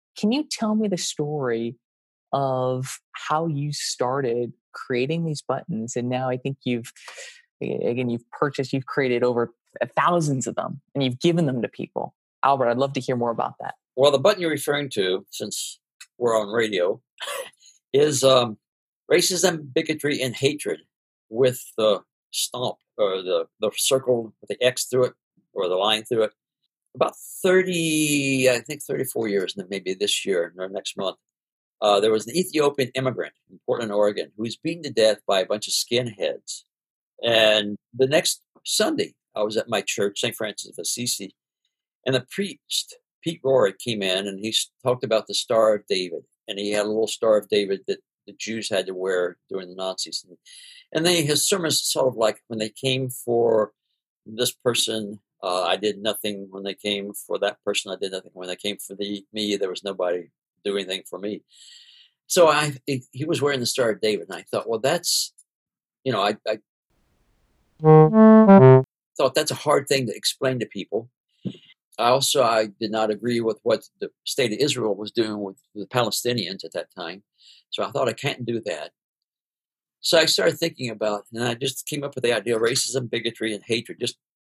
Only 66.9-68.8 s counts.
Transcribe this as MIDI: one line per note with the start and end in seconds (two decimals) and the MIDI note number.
67.82 68.03 51
68.09 68.42 57
68.47 68.58 55
68.59 68.75 48